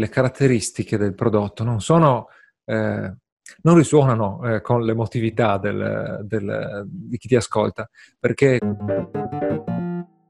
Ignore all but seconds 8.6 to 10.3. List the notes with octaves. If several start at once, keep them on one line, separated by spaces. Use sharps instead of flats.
G#2 G#3
G#2
D4 G4 A#4 D5
F3
D3 G#3
D3
D4 G4 A#4 D5
D#3
A#2 F3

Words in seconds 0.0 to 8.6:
le caratteristiche del prodotto non sono... Eh, non risuonano eh, con l'emotività del, del, di chi ti ascolta, perché